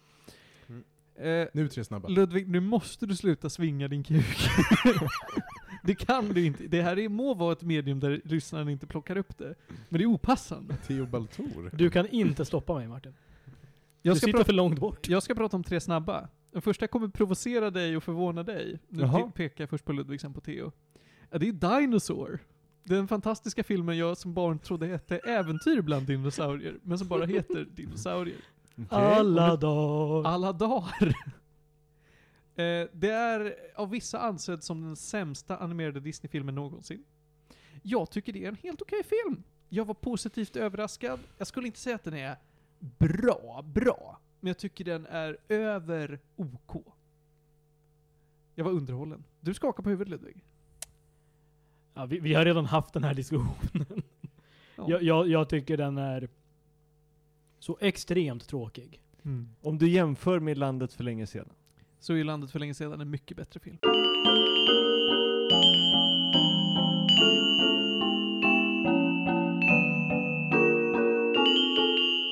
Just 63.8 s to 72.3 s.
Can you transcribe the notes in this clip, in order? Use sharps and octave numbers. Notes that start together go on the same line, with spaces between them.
A3 D4 F#4 A4 F7
F#7
F#7
F7
A3 D4 F#4 A4 G7
G7
F#7
F7
A#3 D4 G4 A#4 F#7
A#3 D4 G4 A#4
F3 A3 C4 F#7
G7
F#7
F3 A3 C4
E3 G3 B3 D4 F#7
E3 G3 B3 D4
F#7
G#3 C#4 F4 A4 F7
G#3 C#4 F4 A4
G#3 B3 E4
G#3 B3 E4 E7
F3 A#3 C#4
F3 A#3 C#4
E7
D#3 F#3 A#3 D#7
D#3 F#3 A#3
A#3 D4 F4 A#4 E7
A#3 D4 F4 A#4
C4 F4 A4 F7
F#7
G7
C4 F4 A4 F#7
F7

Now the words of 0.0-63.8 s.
Eh, Nu tre snabba. Ludvig, nu måste du sluta svinga din kuk. det kan du inte. Det här är, må vara ett medium där lyssnaren inte plockar upp det. Men det är opassande. Theo Baltor. Du kan inte stoppa mig Martin. Jag du ska, sitter prata, för långt bort. jag ska prata om tre snabba. Den första kommer provocera dig och förvåna dig. Nu Jaha. pekar jag först på Ludvig, sen på Theo. Ja, det är Dinosaur. Den fantastiska filmen jag som barn trodde hette Äventyr bland dinosaurier, men som bara heter Dinosaurier. Alla dagar. Alla dagar. Eh, det är av vissa ansedd som den sämsta animerade Disney-filmen någonsin. Jag tycker det är en helt okej film. Jag var positivt överraskad. Jag skulle inte säga att den är bra, bra. Men jag tycker den är över OK. Jag var underhållen. Du skakar på huvudet Ludvig. Ja, vi, vi har redan haft den här diskussionen. Ja. Jag, jag, jag tycker den är så extremt tråkig. Mm. Om du jämför med landet för länge sedan. Så är Landet för länge sedan en mycket bättre film.